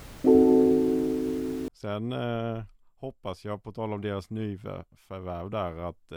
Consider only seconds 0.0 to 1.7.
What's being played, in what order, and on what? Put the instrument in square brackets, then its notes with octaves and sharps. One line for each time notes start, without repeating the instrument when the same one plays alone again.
[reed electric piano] C4 D#4 F#4 A4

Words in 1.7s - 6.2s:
Sen hoppas jag, på tal om deras nyförvärv där, att